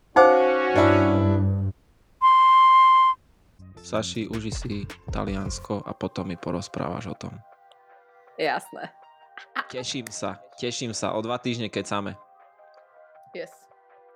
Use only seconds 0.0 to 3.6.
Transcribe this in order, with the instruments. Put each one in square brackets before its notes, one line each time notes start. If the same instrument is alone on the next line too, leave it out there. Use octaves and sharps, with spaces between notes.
[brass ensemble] C#4 F#4 [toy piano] D#4 C5 [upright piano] F5 F#5 D6
[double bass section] G2 [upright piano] D4 E4
[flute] C6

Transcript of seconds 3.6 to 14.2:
Saši, uži si Taliansko a potom mi porozprávaš o tom. Jasné. Teším sa, teším sa. O dva týždne keď same. Yes.